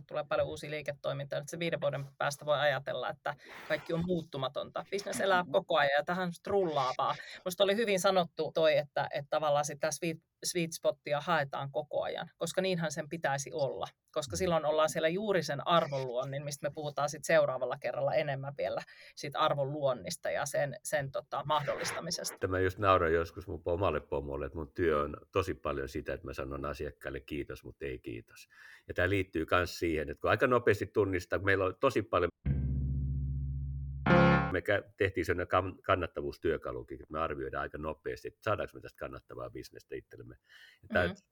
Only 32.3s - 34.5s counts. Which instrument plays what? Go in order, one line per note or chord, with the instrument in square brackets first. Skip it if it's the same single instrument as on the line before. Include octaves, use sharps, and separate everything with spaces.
[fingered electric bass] C#2 B2
[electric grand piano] C#2 F3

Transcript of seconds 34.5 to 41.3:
me tehtiin sellainen kannattavuustyökalukin, että me arvioidaan aika nopeasti, että saadaanko me tästä kannattavaa bisnestä itsellemme. Ja tämä mm-hmm.